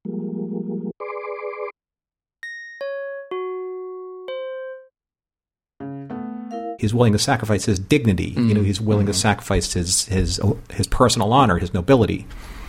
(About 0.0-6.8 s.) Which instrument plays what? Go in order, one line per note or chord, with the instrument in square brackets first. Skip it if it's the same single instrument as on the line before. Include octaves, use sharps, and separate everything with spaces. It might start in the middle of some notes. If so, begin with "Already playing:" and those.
[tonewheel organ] F3 G3 G#3 A#3
G#4 B4 D5 C6 D6
[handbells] A#6
C#5
F#4
C5
[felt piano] C#3
A3 B3
[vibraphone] E4 A#4 F5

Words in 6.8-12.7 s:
He's willing to sacrifice his dignity. You know, mm-hmm. he's willing to mm-hmm. sacrifice his his his personal honor, his nobility,